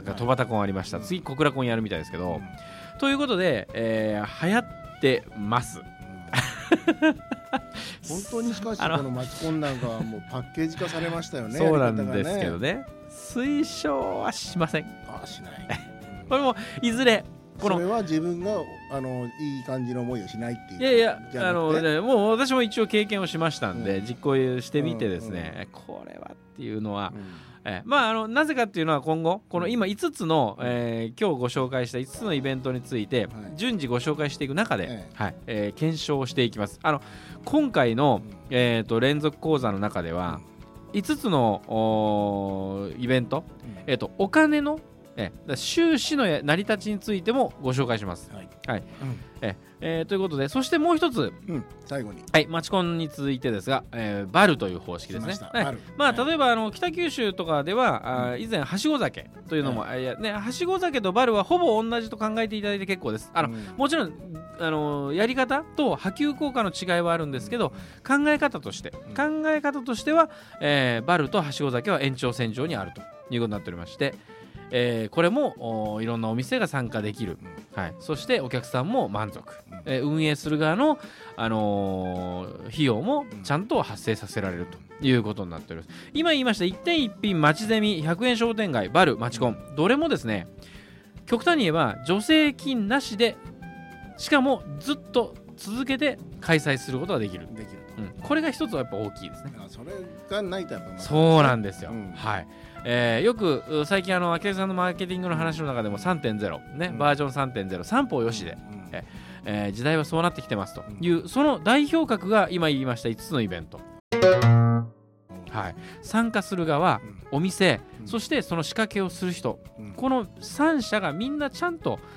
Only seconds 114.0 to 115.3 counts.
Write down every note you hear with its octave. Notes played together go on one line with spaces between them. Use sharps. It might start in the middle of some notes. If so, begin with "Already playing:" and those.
A#3
F#3
B2
A#2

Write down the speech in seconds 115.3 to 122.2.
はい、参加する側、うん。お店、うん。そしてその仕掛けをする人。うん。この3社がみんなちゃんと